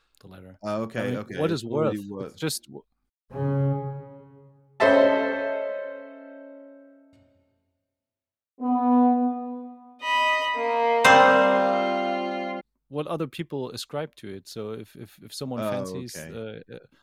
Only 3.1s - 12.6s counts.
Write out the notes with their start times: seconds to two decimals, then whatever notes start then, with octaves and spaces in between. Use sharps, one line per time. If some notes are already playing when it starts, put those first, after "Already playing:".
3.31 C#3
4.80 C#4 A4 C5 D#5 E5 A5
8.60 B3
10.02 D#5 B5
10.55 A#3
11.04 G3 C4 C5
11.49 F4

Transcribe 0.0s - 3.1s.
the letter. Oh, okay, I mean, okay. What is it's worth? just w-